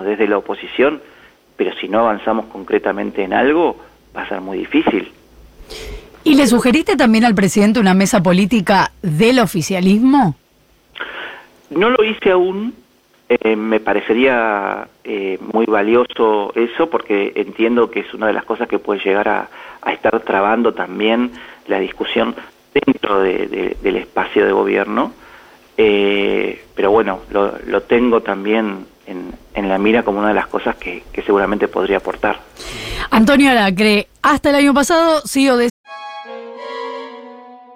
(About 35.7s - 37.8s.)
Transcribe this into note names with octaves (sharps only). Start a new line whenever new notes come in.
E5 G#5 C#6
A#3 C5
C4 A#4 C#5 D5 B5 C6
B3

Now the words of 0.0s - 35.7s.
desde la oposición, pero si no avanzamos concretamente en algo, va a ser muy difícil. ¿Y le sugeriste también al presidente una mesa política del oficialismo? No lo hice aún, eh, me parecería eh, muy valioso eso porque entiendo que es una de las cosas que puede llegar a, estar trabando también la discusión dentro del espacio de gobierno. Eh, pero bueno, lo, lo tengo también en, en, la mira como una de las cosas que, que seguramente podría aportar. Antonio Aracre, hasta el año pasado CEO de